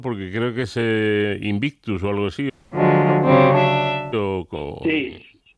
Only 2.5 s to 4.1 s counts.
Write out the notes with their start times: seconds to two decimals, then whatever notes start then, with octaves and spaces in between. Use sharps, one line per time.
2.74 D3 F3 F#3 G#3
3.24 C#3 F#3 G3 C4
3.54 D4 E5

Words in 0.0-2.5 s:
Porque creo que es eh, Invictus o algo así.